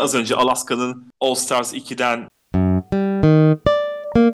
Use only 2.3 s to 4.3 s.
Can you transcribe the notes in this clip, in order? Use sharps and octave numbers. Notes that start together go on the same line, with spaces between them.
F#2
G3
D#3
D5
A#3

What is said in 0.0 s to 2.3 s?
az önce Alaska'nın All Stars 2'den